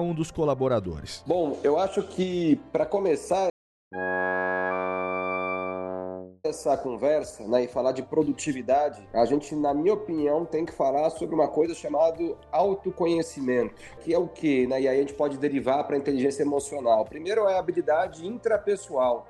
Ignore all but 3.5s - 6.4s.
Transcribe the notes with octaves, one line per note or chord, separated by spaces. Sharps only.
F#2 G#5
D6